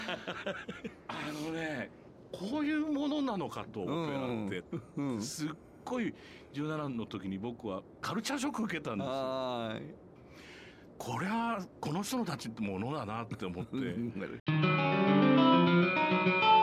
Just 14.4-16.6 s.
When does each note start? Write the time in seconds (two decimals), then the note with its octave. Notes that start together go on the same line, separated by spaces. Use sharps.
14.48 D#3
14.63 F#3
14.78 C#4
14.92 G3
15.07 D3
15.22 C4
15.38 E4
15.53 F3
15.67 F3
15.83 F#3
15.96 D#4
16.11 F#3
16.26 F#3
16.42 A4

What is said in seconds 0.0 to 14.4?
あのねこういうものなのかとオペラって、すっごい 17の時に僕はカルチャーショック受けたんですよ。これはこの人たちってものだなって思って。